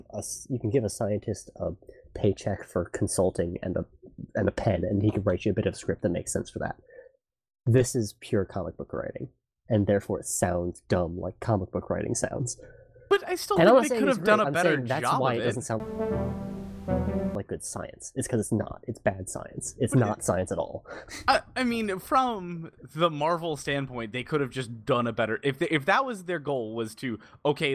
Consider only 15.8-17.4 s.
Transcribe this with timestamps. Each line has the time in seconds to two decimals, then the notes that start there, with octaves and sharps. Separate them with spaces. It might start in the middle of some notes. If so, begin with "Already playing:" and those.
Already playing: E2 C3 G3 A3
15.99 A3
16.11 E2 B2 G3
16.88 E2 B2 F#3
17.07 G3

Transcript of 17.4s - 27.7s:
like good science it's because it's not it's bad science it's But it- not science at all I, I mean, from the Marvel standpoint, they could have just done a better. If they, if that was their goal, was to okay,